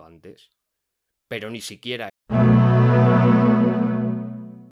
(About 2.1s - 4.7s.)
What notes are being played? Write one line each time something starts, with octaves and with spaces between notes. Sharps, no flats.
B2 F#3 A3 B3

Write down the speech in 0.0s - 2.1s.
antes. Pero ni siquiera